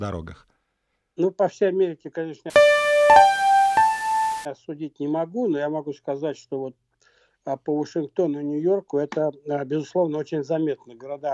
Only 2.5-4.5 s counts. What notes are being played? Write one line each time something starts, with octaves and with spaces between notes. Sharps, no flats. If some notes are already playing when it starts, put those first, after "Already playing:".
D5
A5
G5
A5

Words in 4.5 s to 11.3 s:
я судить не могу, но я могу сказать, что вот а, по Вашингтону и Нью-Йорку это, а, безусловно, очень заметно. Города